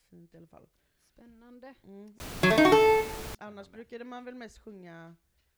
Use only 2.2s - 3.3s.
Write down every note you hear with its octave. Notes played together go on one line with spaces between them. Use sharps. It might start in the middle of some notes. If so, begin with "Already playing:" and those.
F#3
A3
D#4
F#4
A4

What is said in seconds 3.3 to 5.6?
Annars brukade man väl mest sjunga